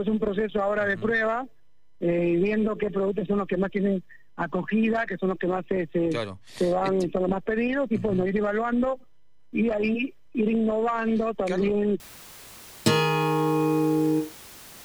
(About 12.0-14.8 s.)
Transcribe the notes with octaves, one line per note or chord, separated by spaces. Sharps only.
D#3 G#4